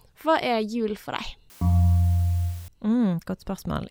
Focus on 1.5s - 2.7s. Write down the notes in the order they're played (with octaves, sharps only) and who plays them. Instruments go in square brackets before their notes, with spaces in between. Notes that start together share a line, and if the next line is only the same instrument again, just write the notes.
[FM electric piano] F2